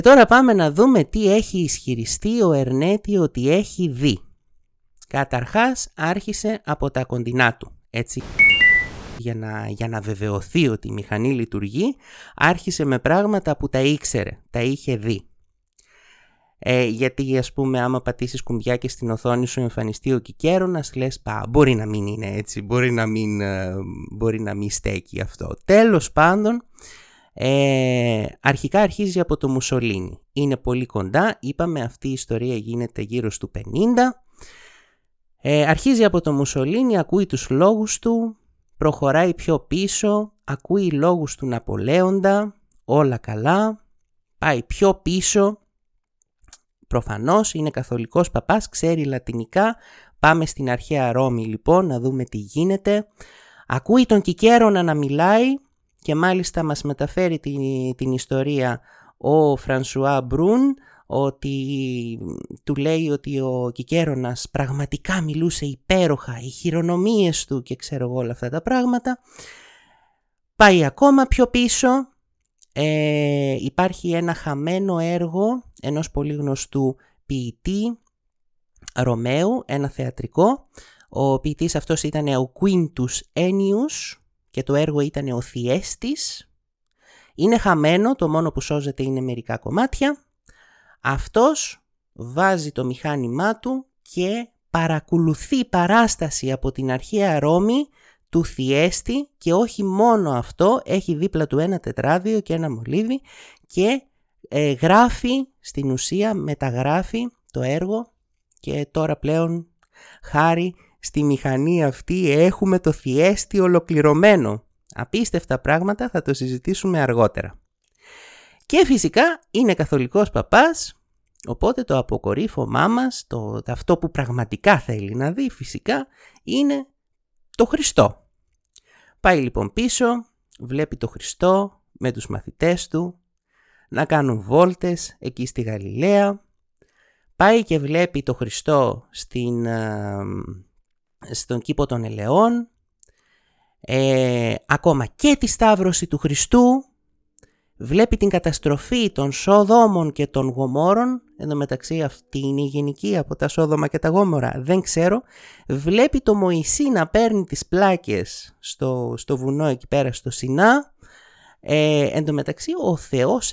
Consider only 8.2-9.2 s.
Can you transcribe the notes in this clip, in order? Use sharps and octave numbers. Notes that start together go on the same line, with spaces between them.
C#7
F7
B6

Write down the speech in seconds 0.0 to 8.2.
τώρα πάμε να δούμε τι έχει ισχυριστεί ο Ερνέτη ότι έχει δει. Καταρχάς άρχισε από τα κοντινά του. Έτσι